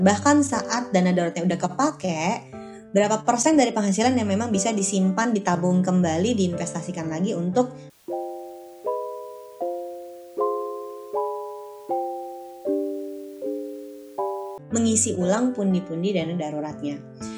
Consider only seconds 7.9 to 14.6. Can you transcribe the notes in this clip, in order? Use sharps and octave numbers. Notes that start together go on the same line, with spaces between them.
F4 C5 D#5 G5
G#4 B4 D#5 B5
F4 C5 F5
F4 G#4 C5 F5 C6
G#4 D5 G#5 B5
F4 C5 G5
D4 G4 D5
D4 G#4 C5
G4 D5 F5 G#5 B5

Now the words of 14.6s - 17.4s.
mengisi ulang pundi-pundi dana daruratnya.